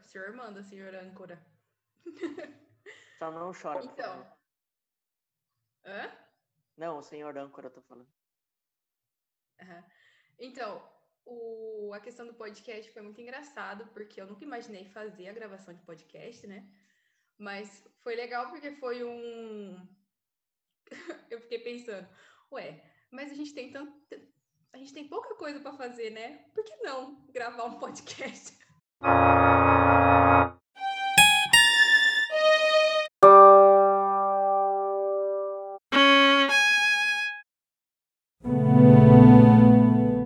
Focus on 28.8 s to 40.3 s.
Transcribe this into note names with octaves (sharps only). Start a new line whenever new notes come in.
F2 A#2 C#4 D#6
G5
G#5
A#5 A6
D#5
G3 G4
C#4
G#5
A#1 C#3 A3 B3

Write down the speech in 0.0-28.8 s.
O senhor manda, senhor âncora. Só não chora. Então. Hã? Não, o senhor âncora, eu tô falando. Uhum. Então, o, a questão do podcast foi muito engraçado, porque eu nunca imaginei fazer a gravação de podcast, né? Mas foi legal porque foi um. eu fiquei pensando, ué, mas a gente tem tanto. A gente tem pouca coisa para fazer, né? Por que não gravar um podcast?